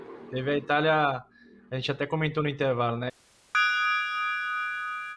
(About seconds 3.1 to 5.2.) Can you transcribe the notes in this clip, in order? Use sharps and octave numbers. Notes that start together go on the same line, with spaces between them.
D#6 F#6 G#6 D7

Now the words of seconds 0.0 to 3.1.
Teve a Itália, a gente até comentou no intervalo, né?